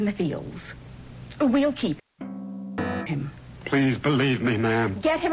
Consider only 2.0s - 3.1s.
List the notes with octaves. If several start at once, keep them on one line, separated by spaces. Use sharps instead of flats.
G3 C4 C#4
A1 F#2 B3